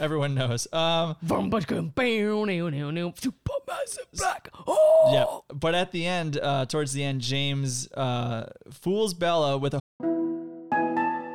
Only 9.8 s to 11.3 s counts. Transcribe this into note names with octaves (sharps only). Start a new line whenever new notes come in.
B3 E4
B3 E4 G#5
A5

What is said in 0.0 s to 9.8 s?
Everyone knows. Um, black. Oh. yeah, but at the end, uh, towards the end, James uh, fools Bella with a